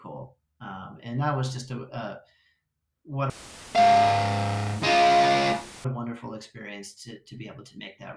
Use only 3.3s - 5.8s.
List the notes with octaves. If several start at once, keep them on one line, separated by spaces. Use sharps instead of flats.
G#2 F5
G#3 F4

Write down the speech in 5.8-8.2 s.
a wonderful experience to, to be able to make that